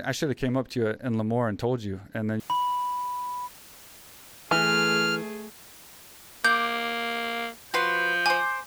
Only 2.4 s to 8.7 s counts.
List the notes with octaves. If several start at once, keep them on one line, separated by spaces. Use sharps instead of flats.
B5
E3 A3 G#4 F6
A#3 D6 G6
F3 F#4 B4 C6 G6
C5 G#5 D6